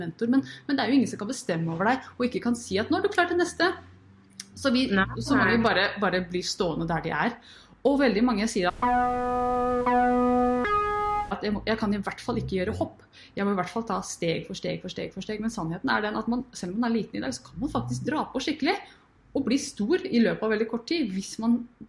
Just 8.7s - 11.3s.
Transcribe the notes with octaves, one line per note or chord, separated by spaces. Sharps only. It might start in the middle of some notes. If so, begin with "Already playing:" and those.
B3
B3
G#4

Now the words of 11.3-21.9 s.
at jeg, må, jeg, kan i hvert fall ikke gjøre hopp. Jeg må i hvert fall ta steg for steg for steg. for steg. Men sannheten er den at man, selv om man er liten i dag, så kan man faktisk dra på skikkelig. Og bli stor i løpet av veldig kort tid hvis man